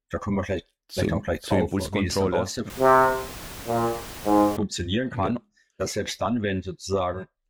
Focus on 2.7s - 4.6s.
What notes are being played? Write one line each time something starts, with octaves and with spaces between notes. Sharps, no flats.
C3
A#2
G#2